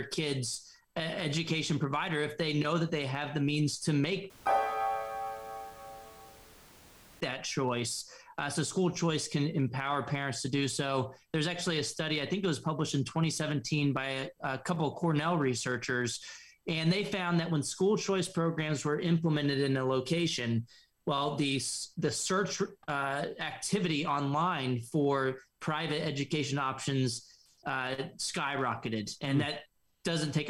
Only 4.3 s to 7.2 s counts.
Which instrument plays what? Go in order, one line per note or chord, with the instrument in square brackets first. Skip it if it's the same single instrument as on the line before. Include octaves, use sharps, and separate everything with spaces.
[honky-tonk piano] A4 C#5 E5 G5 D#6